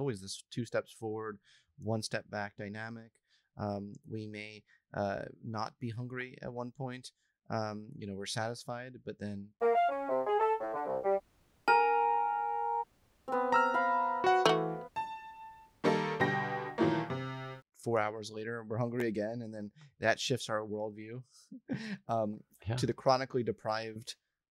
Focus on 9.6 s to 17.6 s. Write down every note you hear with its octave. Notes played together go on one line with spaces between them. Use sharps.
A#3
F5
C#4
C3
G#4
A4
A2
D3
C2
G3
A#4 G#5
B3 C4
A#5 E6 F6
F5 B5
F#4 F#5
E3 A3 F#4
A5
D#3 G3 A#3 D#4 A4
B2 D3 G3 G5 A#6
A#2 D#3 E3 F#3 A3 A#3
C3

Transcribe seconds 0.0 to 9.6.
always this two steps forward, one step back dynamic. Um, we may uh, not be hungry at one point. Um, you know, we're satisfied, but then